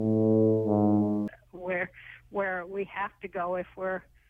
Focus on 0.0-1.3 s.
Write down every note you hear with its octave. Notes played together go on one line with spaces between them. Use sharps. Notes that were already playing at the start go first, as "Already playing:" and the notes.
Already playing: A2
G#2